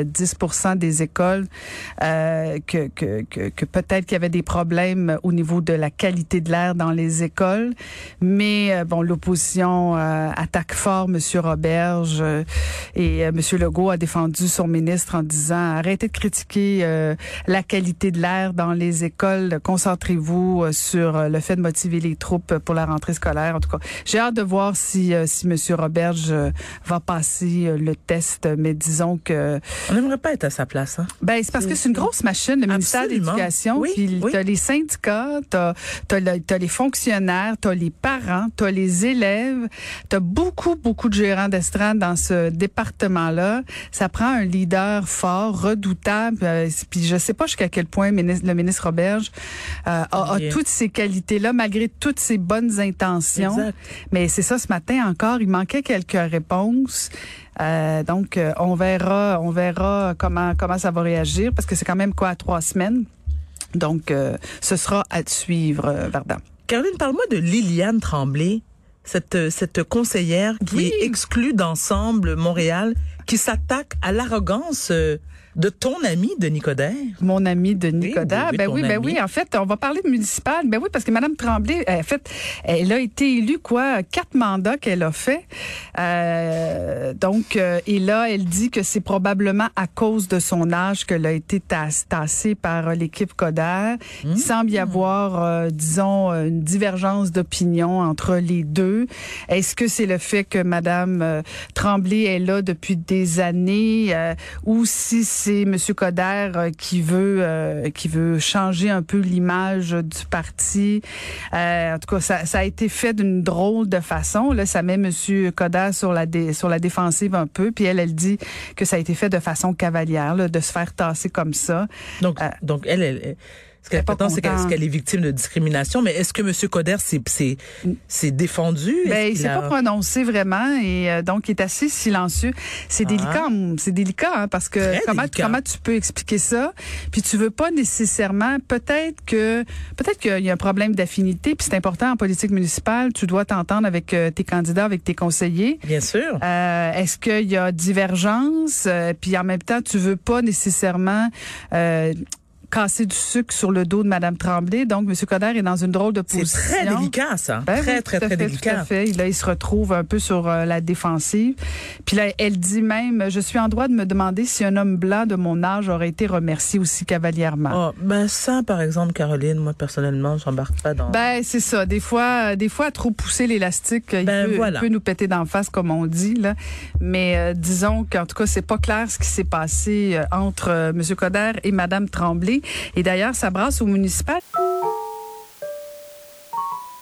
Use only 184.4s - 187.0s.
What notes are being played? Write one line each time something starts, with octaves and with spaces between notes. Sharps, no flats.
F#4 F5 E6
A4 G#5 A#5
D5
A#5 C#6
B5